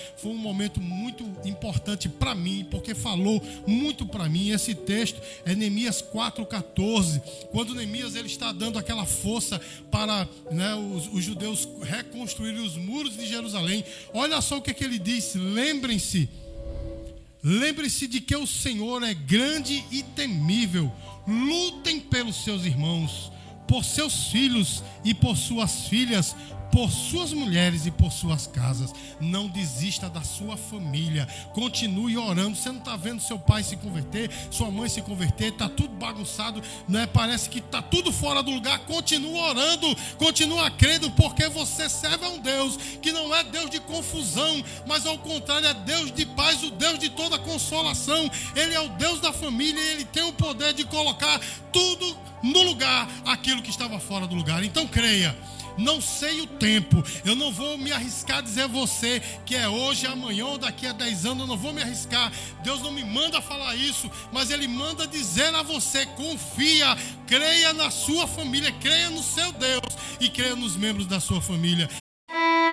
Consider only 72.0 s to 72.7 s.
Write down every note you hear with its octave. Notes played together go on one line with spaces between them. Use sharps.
E4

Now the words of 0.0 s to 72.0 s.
Foi um momento muito importante para mim, porque falou muito para mim. Esse texto é Neemias 4,14. Quando Neemias ele está dando aquela força para né, os, os, judeus reconstruírem os muros de Jerusalém. Olha só o que, é que ele diz: lembrem-se. Lembre-se de que o Senhor é grande e temível. Lutem pelos seus irmãos por seus filhos e por suas filhas, por suas mulheres e por suas casas. Não desista da sua família. Continue orando. Você não está vendo seu pai se converter, sua mãe se converter, está tudo bagunçado, né? parece que está tudo fora do lugar. Continue orando, continue crendo, porque você serve a um Deus que não é Deus de confusão, mas ao contrário, é Deus de paz, o Deus de toda consolação. Ele é o Deus da família e ele tem o poder de colocar tudo no lugar aquilo que estava fora do lugar. Então creia. Não sei o tempo. Eu não vou me arriscar a dizer a você que é hoje, amanhã ou daqui a 10 anos. Eu não vou me arriscar. Deus não me manda falar isso, mas Ele manda dizer a você: confia, creia na sua família, creia no seu Deus e creia nos membros da sua família.